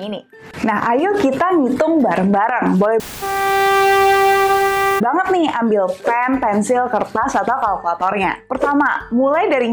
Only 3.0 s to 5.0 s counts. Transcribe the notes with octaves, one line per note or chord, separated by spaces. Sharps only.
G4
G4